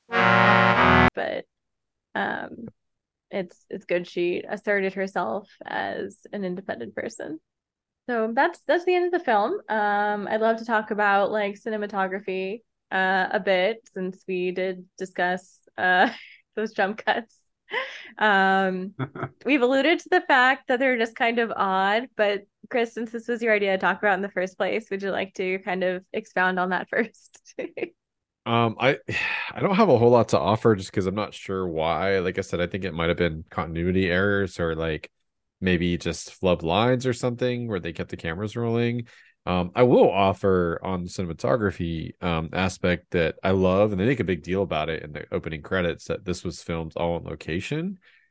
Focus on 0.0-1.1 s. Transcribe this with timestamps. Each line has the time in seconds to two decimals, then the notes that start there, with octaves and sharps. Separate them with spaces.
0.11 A#2 F#3 A#3
0.42 G#3
0.72 E2 B2 F#3 A#3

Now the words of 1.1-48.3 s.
but Um, it's it's good she asserted herself as an independent person. So that's that's the end of the film. Um, I'd love to talk about like cinematography uh, a bit since we did discuss uh, those jump cuts. Um, we've alluded to the fact that they're just kind of odd, but Chris, since this was your idea to talk about in the first place, would you like to kind of expound on that first? Um, I I don't have a whole lot to offer just because I'm not sure why. Like I said, I think it might have been continuity errors or like maybe just flubbed lines or something where they kept the cameras rolling. Um, I will offer on the cinematography um, aspect that I love, and they make a big deal about it in the opening credits that this was filmed all on location